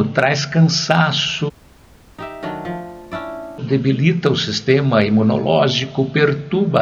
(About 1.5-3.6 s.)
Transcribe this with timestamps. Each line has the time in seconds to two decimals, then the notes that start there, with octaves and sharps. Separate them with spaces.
2.18 D#4 G4 E5
2.43 D#3 F#3 A3 D4
2.65 F3
3.11 C#4 D4 E4 D5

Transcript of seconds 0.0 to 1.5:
traz cansaço,